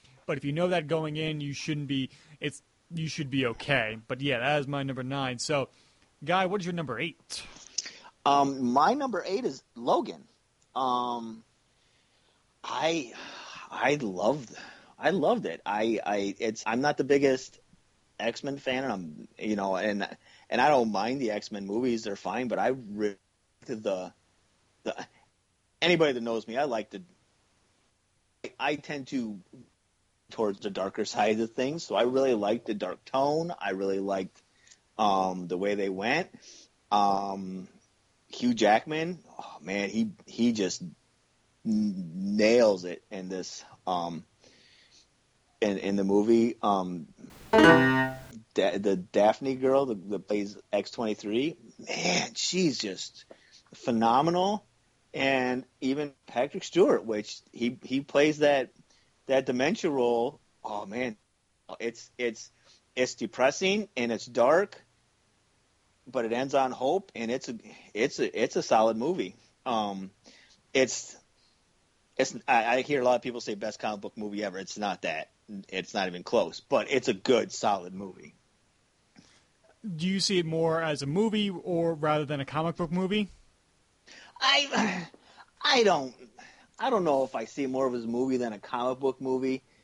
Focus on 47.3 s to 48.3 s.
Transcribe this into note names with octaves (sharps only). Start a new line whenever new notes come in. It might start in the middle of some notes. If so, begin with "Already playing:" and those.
A3
D#4
E3
C3